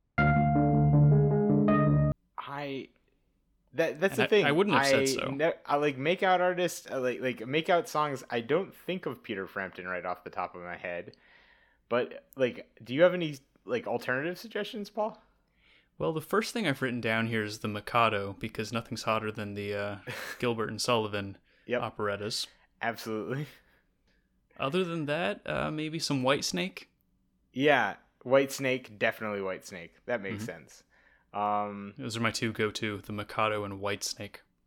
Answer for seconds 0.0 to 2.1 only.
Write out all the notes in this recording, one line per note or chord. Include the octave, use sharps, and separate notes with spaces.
D2 F5
D2
D3
D2
D3
G#3
G#3
D3
D2 D#5
D2